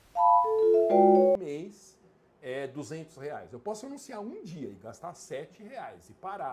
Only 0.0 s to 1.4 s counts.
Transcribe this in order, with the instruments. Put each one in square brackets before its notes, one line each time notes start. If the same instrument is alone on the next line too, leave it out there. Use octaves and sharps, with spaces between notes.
[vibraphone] F5 A5 B5
A4
F4 A4
E5
G#3 F4 F#4 B4 D5 G5
C#5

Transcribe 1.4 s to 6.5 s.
mês é 200 reais. Eu posso anunciar um dia e gastar 7 reais e parar,